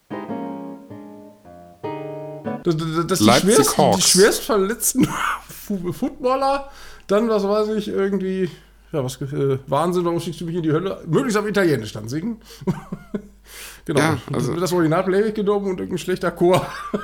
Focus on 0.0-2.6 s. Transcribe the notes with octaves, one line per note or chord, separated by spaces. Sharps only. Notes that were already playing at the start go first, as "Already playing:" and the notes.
G#3 D#4 E4 G4 C5
F3 G#3 A#3 C#4
G#3 D4
F2
D3 D#4 G4 G#4
D3 A3 B3 C#5 D5 F#5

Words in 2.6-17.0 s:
Dass, dass- die schwerst, die Hawks. schwerst verletzten Fu- Footballer dann, was weiß ich, irgendwie, ja, was, äh, Wahnsinn, warum schickst du mich in die Hölle? Möglichst auf Italienisch dann singen. genau. Ja, also- das Original Playback genommen und irgendein schlechter Chor,